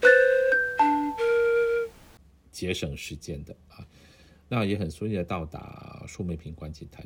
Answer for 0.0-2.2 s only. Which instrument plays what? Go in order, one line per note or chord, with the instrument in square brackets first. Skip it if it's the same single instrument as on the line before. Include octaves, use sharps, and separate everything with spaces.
[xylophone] B4 F#6 A6 [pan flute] C5
[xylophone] G6
[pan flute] D4 [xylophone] A5
[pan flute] A#4